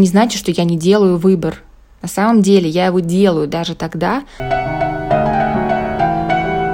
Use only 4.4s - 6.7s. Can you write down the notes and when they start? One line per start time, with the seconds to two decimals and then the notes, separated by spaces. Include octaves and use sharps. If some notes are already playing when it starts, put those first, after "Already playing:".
Already playing: C3 E5 F#5
4.51 E5 F#5
4.66 D#3
4.81 E5 F#5
5.10 D2 D#5 F5
5.26 G#5
5.33 G5
5.40 E5 F#5
5.54 F#3
5.69 E5 F#5
5.99 E3 F5 G5
6.29 E5 F#5
6.45 G3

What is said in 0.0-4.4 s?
не значит, что я не делаю выбор. На самом деле я его делаю даже тогда,